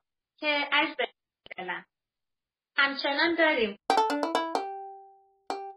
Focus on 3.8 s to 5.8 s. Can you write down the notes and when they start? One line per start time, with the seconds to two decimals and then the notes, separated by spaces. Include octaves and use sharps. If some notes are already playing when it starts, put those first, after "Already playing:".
3.90 G4
3.97 A4
4.10 D4
4.23 E4
4.35 E4
4.55 G4
5.50 G4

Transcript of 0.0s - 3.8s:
که از بلن همچنان داریم